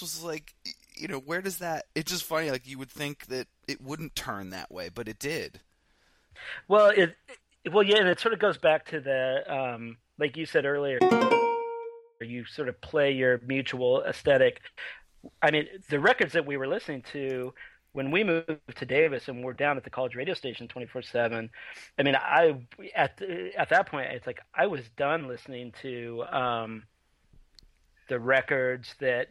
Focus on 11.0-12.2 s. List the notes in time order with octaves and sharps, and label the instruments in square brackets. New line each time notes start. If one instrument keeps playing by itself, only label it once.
[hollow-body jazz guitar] F#4
A#3
C5
A#4